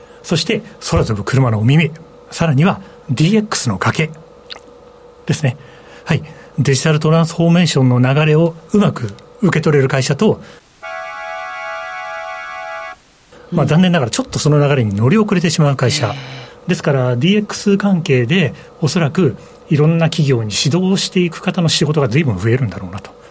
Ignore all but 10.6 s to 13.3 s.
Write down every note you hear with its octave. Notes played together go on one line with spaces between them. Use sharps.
E5 F#5 G#5 C#6 D6 F6